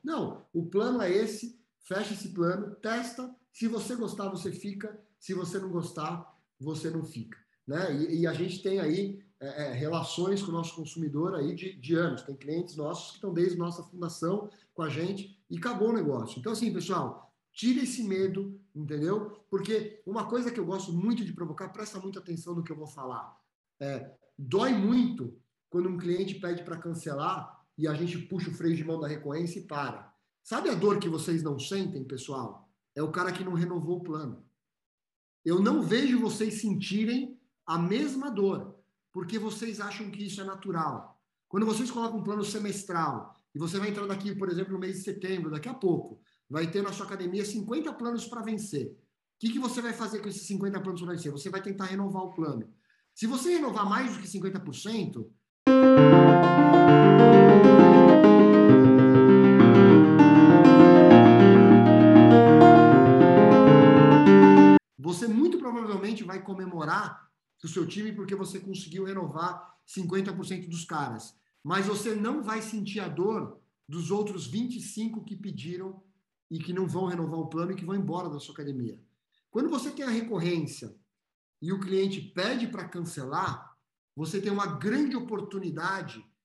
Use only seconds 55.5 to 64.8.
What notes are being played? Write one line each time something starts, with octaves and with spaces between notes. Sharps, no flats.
C4
C4
D3
F3
F4
F4
D4
F4
D3
G3
A#3
G3
G#3
C4
F3
C4
D#4
G#3
G#3
D#4
C3
C3
C3
C3
G3
G3
A#2
G3
D#3
D#3
D4
D#3
F3
C4
F3
D#4
A#2
A#2
G3
A#2
A#2
D#4
D#4
A#2
A#3
D#3
F4
F4
C3
C3
F3
G#3
C4
D3
D3
D3
D4
G3
D4
D4